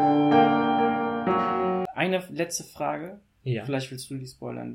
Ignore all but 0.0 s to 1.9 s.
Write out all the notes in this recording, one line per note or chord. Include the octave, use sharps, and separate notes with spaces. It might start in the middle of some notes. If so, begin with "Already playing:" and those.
Already playing: D3 G5
A#3 G5
A#3
F#3